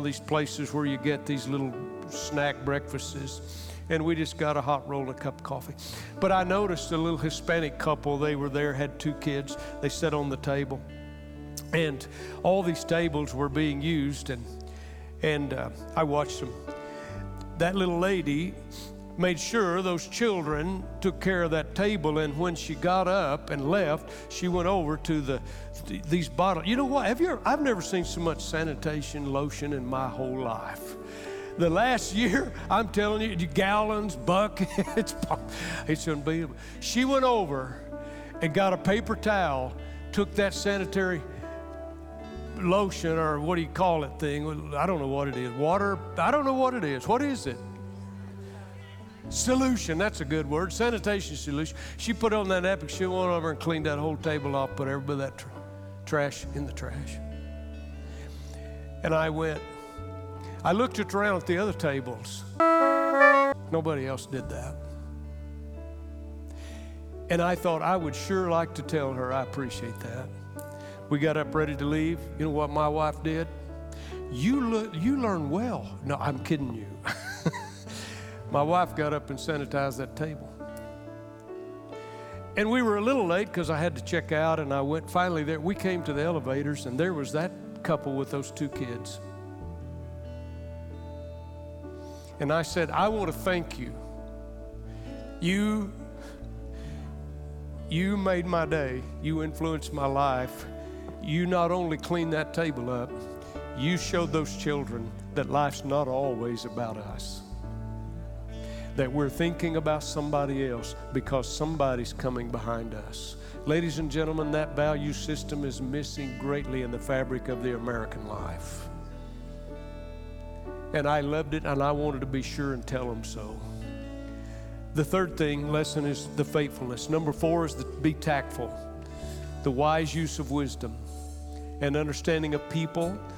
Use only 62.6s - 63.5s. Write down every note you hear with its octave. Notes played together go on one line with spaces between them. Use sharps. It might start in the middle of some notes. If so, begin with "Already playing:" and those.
Already playing: E4
C#4
C#4
D5
C#5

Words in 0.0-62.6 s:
of these places where you get these little snack breakfasts. And we just got a hot roll and a cup of coffee. But I noticed a little Hispanic couple, they were there, had two kids. They sat on the table and all these tables were being used, and, and uh, I watched them. That little lady made sure those children took care of that table, and when she got up and left, she went over to the these bottles. You know what? Have you? Ever, I've never seen so much sanitation lotion in my whole life. The last year, I'm telling you, gallons, buckets, it's unbelievable. She went over and got a paper towel, took that sanitary lotion or what do you call it thing? I don't know what it is. Water? I don't know what it is. What is it? Solution, that's a good word. Sanitation solution. She put on that epic. She went over and cleaned that whole table off, put everybody that tr- trash in the trash. And I went, I looked around at the other tables.